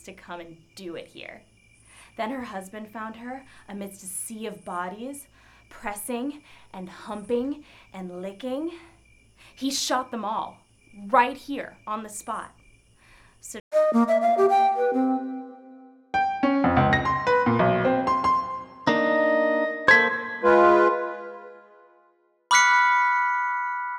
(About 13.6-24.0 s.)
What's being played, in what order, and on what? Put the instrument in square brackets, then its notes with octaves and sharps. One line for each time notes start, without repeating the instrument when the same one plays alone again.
[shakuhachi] D#5
A#3
E5
F5
G4
G5
B4
C4
[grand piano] G5
C#4
F2
C#2
A#6
C6
B4
A#2
B1
C4
C6
C6
[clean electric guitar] A#3 D4 D#4 [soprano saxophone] D#5
[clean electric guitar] A#3 A4 C5 [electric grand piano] G#6 B6
[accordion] G#3 F4 B4
[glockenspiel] B5 D6 F6 F#6 B6 C#7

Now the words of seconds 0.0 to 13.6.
to come and do it here. Then her husband found her amidst a sea of bodies, pressing and humping and licking. He shot them all, right here on the spot. So